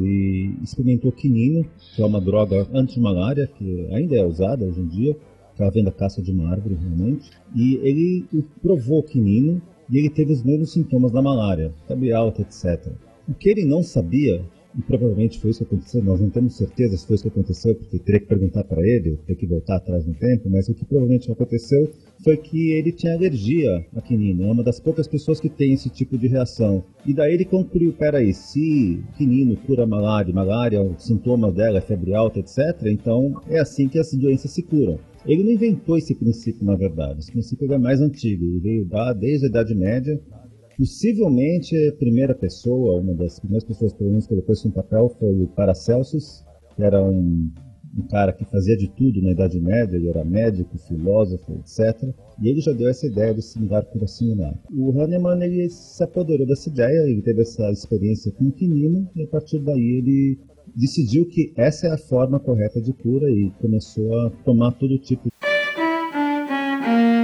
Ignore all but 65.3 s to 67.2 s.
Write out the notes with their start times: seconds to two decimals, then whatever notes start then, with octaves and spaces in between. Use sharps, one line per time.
65.43 D5
65.78 E4
66.13 D4
66.48 C#4
66.83 A#3